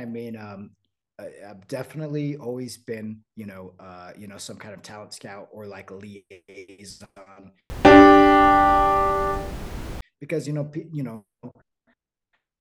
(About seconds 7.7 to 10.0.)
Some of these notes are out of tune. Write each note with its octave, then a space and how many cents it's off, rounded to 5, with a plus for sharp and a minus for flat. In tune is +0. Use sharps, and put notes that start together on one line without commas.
D4 +0 G4 +0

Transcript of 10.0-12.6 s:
because you know, you know,